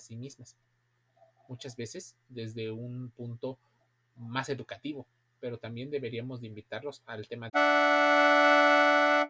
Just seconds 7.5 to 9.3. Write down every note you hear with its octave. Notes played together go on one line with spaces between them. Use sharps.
D4 E5 F#5